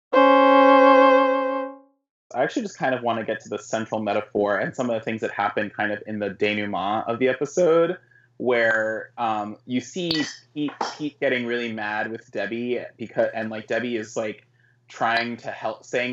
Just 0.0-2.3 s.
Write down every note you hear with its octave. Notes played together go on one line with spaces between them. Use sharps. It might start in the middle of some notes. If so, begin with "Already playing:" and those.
C#4 C5